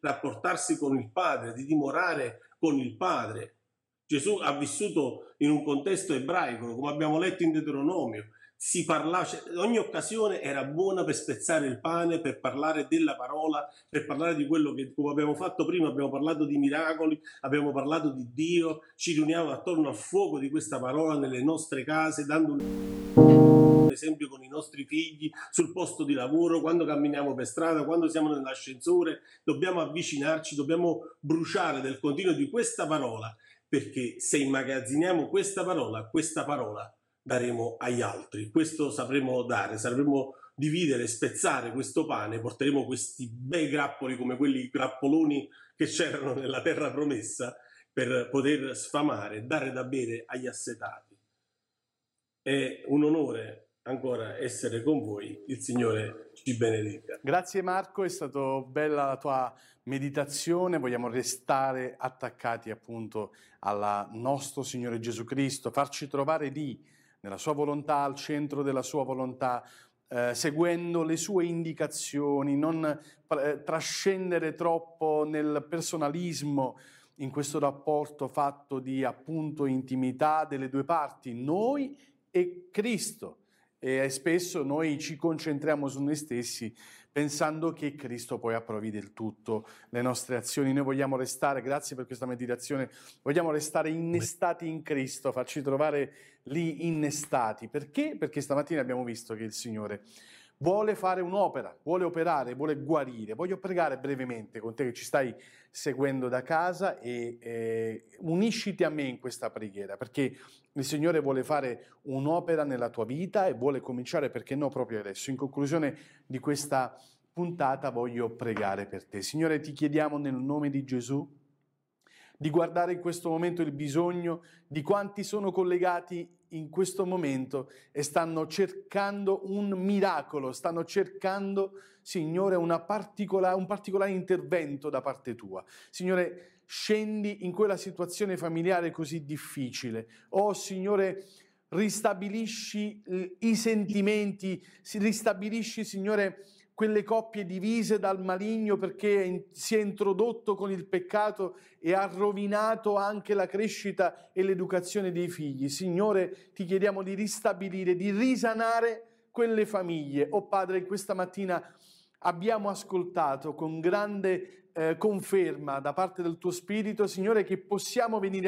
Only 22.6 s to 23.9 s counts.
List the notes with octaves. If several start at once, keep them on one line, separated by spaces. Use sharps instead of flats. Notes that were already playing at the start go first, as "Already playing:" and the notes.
Already playing: G3 A#3 D4
C3 D#3 A#3